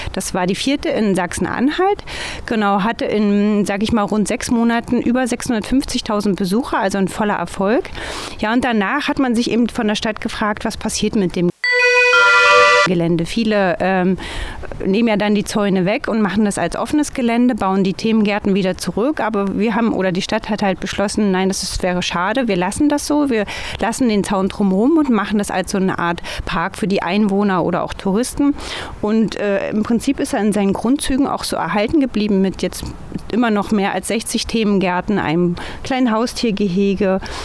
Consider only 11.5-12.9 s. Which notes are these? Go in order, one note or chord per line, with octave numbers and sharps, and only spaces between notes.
B4 B6
D#7
D#7
D5 F6
B6
D6
B6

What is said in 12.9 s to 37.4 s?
Gelände. Viele ähm, nehmen ja dann die Zäune weg und machen das als offenes Gelände, bauen die Themengärten wieder zurück. Aber wir haben, oder die Stadt hat halt beschlossen, nein, das ist, wäre schade, wir lassen das so, wir lassen den Zaun drumherum und machen das als so eine Art Park für die Einwohner oder auch Touristen. Und äh, im Prinzip ist er in seinen Grundzügen auch so erhalten geblieben mit jetzt immer noch mehr als 60 Themengärten, einem kleinen Haustiergehege,